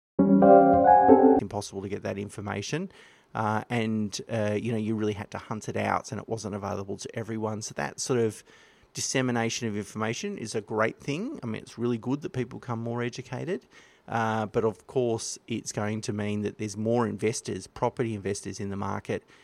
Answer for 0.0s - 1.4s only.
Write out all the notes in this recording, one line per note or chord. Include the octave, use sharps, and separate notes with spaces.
E3 G3 C#4
C#4 G4 C5 D5 F5 G5
F#5 G#5
C4 C#4 G4 A4 G5